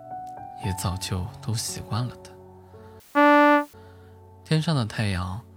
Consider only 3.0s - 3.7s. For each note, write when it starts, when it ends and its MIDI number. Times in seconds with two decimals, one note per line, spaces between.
3.16 3.60 62